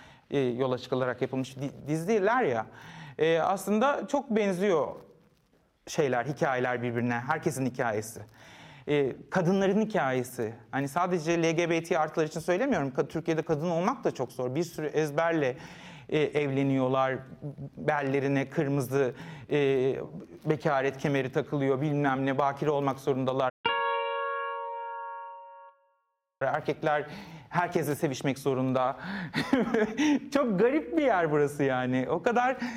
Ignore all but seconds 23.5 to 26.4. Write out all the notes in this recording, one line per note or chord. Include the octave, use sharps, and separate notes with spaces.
A#4 C#5